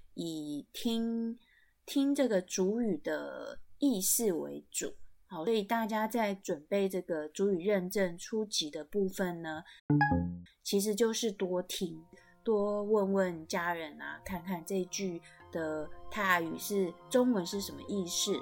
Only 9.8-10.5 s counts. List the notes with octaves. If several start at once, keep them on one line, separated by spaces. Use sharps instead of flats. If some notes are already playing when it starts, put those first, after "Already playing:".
D3
G#5
F2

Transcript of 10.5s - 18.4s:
其实就是多听。多问问家人啊，看看这句的泰语是中文是什么意思。